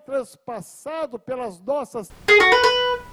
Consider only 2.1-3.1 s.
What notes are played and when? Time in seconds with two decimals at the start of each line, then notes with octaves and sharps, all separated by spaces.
2.28 G#4
2.40 F#4
2.52 B4
2.64 B4